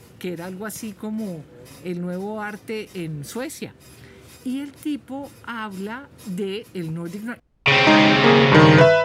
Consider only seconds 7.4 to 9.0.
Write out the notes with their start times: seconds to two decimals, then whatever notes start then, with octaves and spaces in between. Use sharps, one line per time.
7.68 C#3 C4
7.87 G#3 D#4
8.24 A#3 G#4
8.52 G2 D#3
8.78 B4 E5